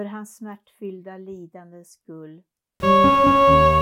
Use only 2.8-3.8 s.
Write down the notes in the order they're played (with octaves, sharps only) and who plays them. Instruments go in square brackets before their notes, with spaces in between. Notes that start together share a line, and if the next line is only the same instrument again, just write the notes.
[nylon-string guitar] G3 [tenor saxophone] C#5
[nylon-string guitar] C#4
C#4
D#2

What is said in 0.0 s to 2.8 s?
hans smärtfyllda lidandes skull,